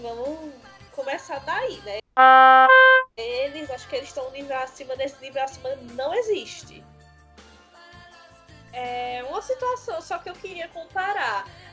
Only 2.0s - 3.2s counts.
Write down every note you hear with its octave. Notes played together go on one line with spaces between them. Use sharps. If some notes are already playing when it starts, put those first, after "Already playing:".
C4
C5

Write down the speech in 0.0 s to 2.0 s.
Vamos começar daí, né?